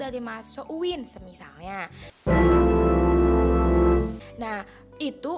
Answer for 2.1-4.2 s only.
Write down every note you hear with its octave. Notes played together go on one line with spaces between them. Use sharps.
C2 E3 F3 A3 E5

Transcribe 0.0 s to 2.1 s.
dari mahasiswa UIN semisalnya.